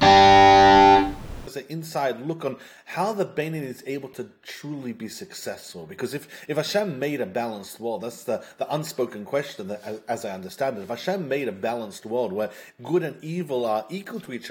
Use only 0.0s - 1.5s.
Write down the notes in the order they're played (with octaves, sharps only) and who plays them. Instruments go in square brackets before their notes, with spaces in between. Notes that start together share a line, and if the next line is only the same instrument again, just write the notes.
[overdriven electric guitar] D4 G4